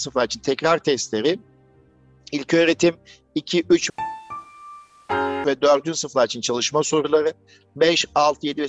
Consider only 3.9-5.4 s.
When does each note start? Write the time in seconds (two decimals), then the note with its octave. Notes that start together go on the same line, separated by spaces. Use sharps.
3.98 A5
4.30 D6
5.09 F#2 G#4 A#5 F6 G6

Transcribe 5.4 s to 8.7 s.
ve 4. sınıflar için çalışma soruları, 5, 6, 7 ve